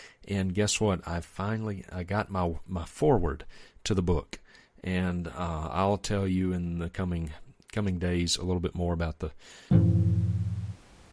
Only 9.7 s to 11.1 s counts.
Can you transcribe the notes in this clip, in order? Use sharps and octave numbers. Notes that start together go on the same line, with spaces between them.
F#2 A2 E3 F3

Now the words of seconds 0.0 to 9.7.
and guess what? I finally I got my my foreword to the book, and uh, I'll tell you in the coming coming days a little bit more about the